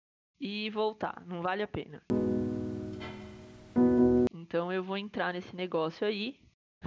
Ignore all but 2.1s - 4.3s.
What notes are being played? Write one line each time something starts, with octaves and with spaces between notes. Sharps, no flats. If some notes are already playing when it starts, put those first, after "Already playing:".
Already playing: G#2 B2 G#3 B3
B2 B3
B2 B3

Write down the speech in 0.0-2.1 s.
e voltar, não vale a pena.